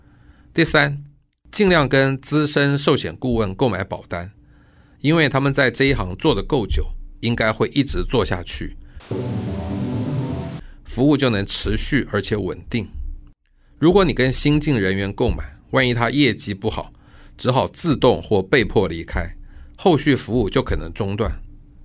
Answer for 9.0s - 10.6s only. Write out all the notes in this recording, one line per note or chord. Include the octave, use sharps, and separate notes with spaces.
G2 B2
F#2 A2
E2 G2
E2 G2
G2 B2
G2 B2
A2 C3
B2 D3
C3 E3
E2 G2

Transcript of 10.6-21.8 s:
服务就能持续而且稳定。如果你跟新进人员购买，万一他业绩不好，只好自动或被迫离开，后续服务就可能中断。